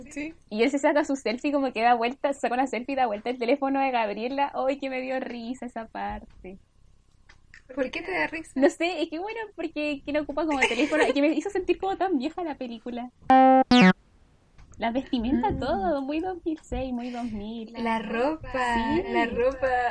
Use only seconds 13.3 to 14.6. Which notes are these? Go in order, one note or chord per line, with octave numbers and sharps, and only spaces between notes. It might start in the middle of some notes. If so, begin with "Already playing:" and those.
Already playing: C4
B3
F#3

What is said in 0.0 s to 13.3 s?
Sí. Y él se saca su selfie como que da vuelta, saca una selfie y da vuelta el teléfono de Gabriela. ¡Ay, que me dio risa esa parte! ¿Por qué te da risa? No sé, es que bueno, porque que lo ocupa como teléfono que me hizo sentir como tan vieja la película.